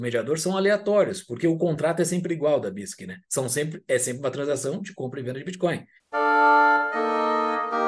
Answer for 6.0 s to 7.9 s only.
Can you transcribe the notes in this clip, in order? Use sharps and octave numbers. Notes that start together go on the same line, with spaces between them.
D4 A4 D5 F5
A#3 D#4 A4 D#5
A#3 D#4 G4 A#4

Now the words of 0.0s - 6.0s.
o mediador são aleatórios, porque o contrato é sempre igual da BISC, né? São sempre, é sempre uma transação de compra e venda de Bitcoin.